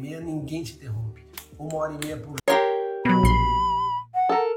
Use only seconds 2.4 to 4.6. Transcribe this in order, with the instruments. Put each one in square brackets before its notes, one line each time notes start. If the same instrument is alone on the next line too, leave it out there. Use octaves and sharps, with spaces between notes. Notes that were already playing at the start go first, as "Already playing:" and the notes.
[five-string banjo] G4 A#4 C#5 [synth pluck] C6 A#6
[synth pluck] B2 F#3 [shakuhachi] B5
[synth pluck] A#1 C6
[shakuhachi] F#5
[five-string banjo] A4 A#4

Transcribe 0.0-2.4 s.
meia, ninguém te interrompe. Uma hora e meia por